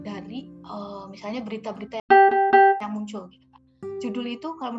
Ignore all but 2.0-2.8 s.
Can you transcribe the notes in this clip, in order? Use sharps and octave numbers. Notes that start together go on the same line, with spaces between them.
G4
G4
G4